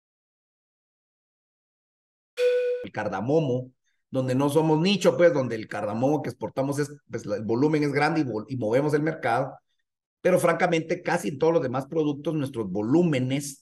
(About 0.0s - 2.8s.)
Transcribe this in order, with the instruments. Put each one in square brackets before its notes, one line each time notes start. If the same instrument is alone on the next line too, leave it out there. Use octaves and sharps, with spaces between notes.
[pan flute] B4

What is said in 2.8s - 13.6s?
el cardamomo, donde no somos nicho, pues, donde el cardamomo que exportamos es, pues, el volumen es grande y, y movemos el mercado. Pero francamente, casi en todos los demás productos, nuestros volúmenes